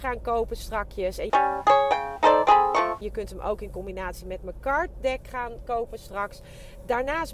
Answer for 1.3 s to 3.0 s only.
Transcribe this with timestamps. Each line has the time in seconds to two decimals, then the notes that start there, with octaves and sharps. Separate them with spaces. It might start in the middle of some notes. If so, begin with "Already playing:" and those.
1.33 G3 C#4
1.67 G#4 C#5
1.91 C#3 G5
2.23 D#4 A4 C5 D5
2.47 C4 G#4 A4 B5
2.75 F3 A3 C#6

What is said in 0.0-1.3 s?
gaan kopen strakjes. En